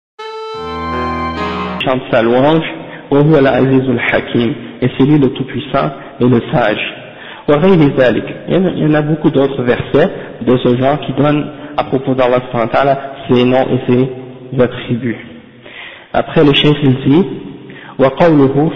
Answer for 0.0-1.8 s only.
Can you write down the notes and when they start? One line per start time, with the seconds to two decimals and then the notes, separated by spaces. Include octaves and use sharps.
0.19 A4
0.58 E2 G5 C6
0.92 B2
1.37 F#3 D#4 G#4